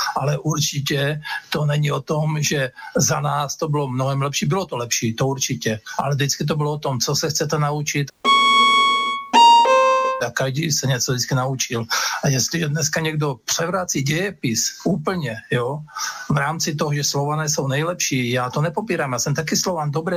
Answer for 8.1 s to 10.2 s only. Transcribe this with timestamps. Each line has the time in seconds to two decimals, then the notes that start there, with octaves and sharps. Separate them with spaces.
8.25 C#6
9.34 A#5
9.67 C5